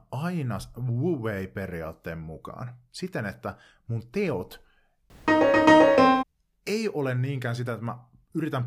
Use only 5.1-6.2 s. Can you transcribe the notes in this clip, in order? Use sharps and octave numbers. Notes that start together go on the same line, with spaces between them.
D#4
C#4
D#4
D#4
C#4
C4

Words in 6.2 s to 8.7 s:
ei ole niinkään sitä, että mä yritän